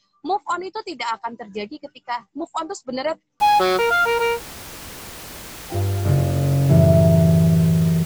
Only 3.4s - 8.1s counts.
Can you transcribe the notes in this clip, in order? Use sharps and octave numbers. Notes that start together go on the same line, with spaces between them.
G#5
F#3
A#4
F5
A#4
A#4
G2 F4 G5
F#1 C#3
F#2 A2 E3 G3
A#6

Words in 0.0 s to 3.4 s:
Move on itu tidak akan terjadi ketika move on itu sebenarnya